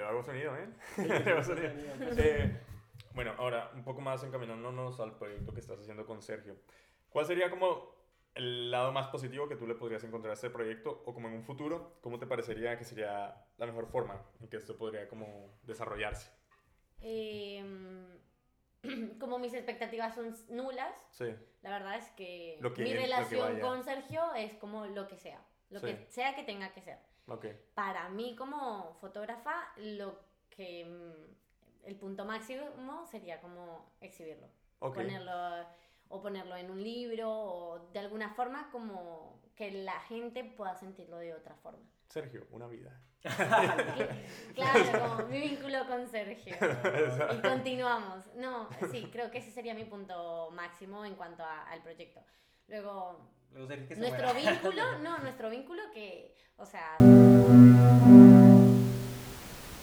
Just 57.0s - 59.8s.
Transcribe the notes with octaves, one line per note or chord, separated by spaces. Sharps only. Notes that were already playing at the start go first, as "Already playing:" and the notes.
Already playing: B2 G3 B3
B2 B3
B2 G3 B3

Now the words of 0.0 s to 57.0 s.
Yo hago sonido, ¿eh? Sí, Yo hago sonido. Eh, bueno, ahora un poco más encaminándonos al proyecto que estás haciendo con Sergio. ¿Cuál sería como el lado más positivo que tú le podrías encontrar a este proyecto o como en un futuro, cómo te parecería que sería la mejor forma en que esto podría como desarrollarse? Eh, como mis expectativas son nulas, Sí, la verdad es que, que- mi que relación vaya. con Sergio es como lo que sea, lo Sí. que sea que tenga que ser. ok. Para mí como fotógrafa, lo que mm, el punto máximo sería como exhibirlo, Ok. ponerlo o ponerlo en un libro o de alguna forma como que la gente pueda sentirlo de otra forma. Sergio, una vida. Claro, como mi vínculo con Sergio. Y continuamos. No, sí, creo que ese sería mi punto máximo en cuanto a- al proyecto. Luego, nuestro vínculo, no, nuestro vínculo que, o sea,